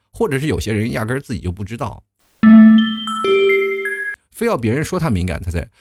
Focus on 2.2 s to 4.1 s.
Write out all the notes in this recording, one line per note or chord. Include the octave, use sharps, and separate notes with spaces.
A3
G7
E6
G4
C7
G#6